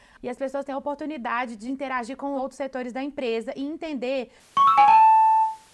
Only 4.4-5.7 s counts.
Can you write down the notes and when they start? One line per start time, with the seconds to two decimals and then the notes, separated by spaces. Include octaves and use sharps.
4.57 C#6
4.67 E6
4.78 G#5
4.88 A5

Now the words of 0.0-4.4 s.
e as pessoas têm a oportunidade de interagir com outros setores da empresa e entender